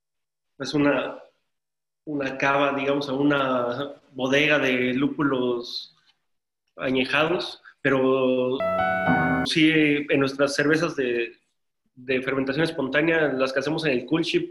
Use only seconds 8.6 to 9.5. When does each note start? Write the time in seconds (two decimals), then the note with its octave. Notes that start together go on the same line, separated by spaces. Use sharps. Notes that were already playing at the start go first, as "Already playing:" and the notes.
Already playing: F#2 E5
8.78 F#5
9.06 E2 C3 D#3 F#5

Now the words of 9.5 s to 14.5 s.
sí en nuestras cervezas de, fermentación espontánea, las que hacemos en el cool ship,